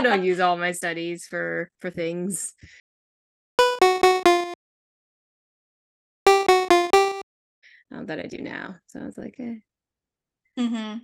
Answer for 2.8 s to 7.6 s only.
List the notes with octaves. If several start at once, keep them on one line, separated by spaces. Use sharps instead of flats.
B4
F#4
F#4
F4
G4
F#4
F4
G4